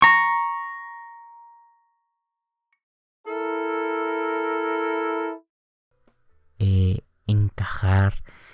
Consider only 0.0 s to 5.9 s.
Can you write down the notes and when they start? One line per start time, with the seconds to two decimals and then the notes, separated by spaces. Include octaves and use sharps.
0.02 A#5 C#6
3.26 E4 A4 A#4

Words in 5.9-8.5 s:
eh, encajar